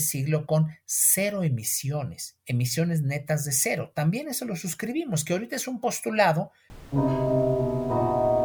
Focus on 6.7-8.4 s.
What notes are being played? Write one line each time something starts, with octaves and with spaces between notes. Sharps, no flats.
C#3
C3 B3 D#4 F#4
C3
B2
A#2 B3 D#4 F#4